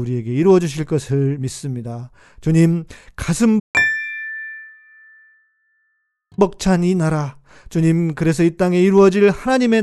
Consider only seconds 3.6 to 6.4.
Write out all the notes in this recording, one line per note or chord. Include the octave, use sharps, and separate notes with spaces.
A6 D7